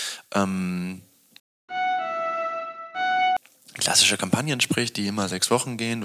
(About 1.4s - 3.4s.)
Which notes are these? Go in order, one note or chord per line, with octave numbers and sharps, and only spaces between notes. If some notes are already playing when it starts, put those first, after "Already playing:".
F#5
E5
F#5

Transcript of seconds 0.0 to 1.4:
ähm,